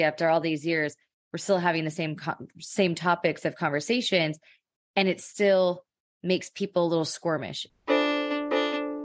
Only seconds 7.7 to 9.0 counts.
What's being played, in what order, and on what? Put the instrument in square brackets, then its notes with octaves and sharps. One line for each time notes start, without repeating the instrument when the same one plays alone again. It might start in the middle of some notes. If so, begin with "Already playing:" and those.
[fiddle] D4 [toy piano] F4 A4 C5 E5 G#5
[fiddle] D4 [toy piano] F4 A4 C5 E5 G#5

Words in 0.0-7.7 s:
After all these years, we're still having the same same topics of conversations, and it's still makes people a little squirmish.